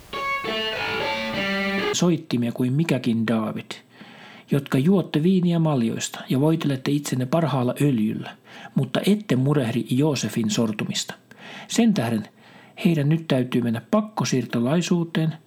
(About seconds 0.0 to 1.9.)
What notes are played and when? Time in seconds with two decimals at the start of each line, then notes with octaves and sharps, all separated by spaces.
0.14 C#5
0.45 A4 E5
0.73 A4 B4
1.00 C#5 A5
1.34 G3
1.79 G4 G#4